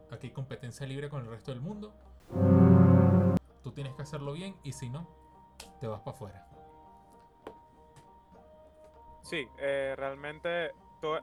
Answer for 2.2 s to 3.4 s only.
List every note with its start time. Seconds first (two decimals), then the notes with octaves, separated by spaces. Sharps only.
2.32 G2 C3 F3 F#3